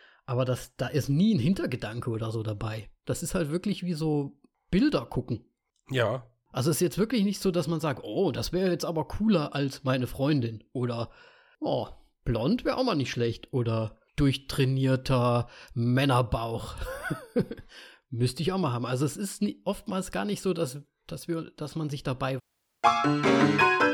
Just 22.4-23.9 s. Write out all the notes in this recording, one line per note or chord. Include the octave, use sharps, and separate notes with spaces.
F5 G#5 C#6 D6 E6
D3
C#2 C3 A#3 C#4
G#2 D3
F#4 A#5 C6 G#6 D#7
D4 B4 E6 G6